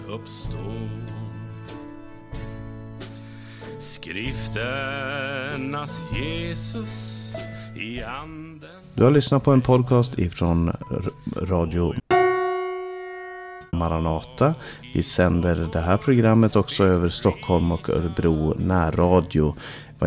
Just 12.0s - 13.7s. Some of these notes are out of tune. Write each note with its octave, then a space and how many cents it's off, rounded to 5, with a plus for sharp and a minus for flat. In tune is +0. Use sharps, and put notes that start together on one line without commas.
F#4 +0 F5 +30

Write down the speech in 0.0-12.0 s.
uppstå Skrifternas Jesus i anden. Du har lyssnat på en podcast ifrån Radio